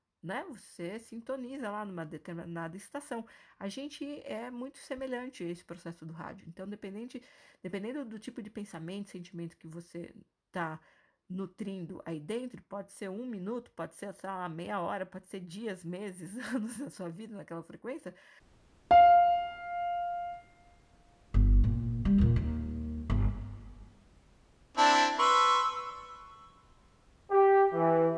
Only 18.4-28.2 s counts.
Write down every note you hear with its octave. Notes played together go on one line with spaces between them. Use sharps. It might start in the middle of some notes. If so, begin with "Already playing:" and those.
F5
G1
A#2
G3
D#2 A#2
D#2
G1
C4 D4 E4 A5
B4 C6 C#6 E6
G4
E3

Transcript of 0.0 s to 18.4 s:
né? Você sintoniza lá numa determinada estação. A gente é muito semelhante a esse processo do rádio. Então, dependente, dependendo do tipo de pensamento, sentimento que você está nutrindo aí dentro, pode ser um minuto, pode ser sei lá, meia hora, pode ser dias, meses, anos da sua vida naquela frequência,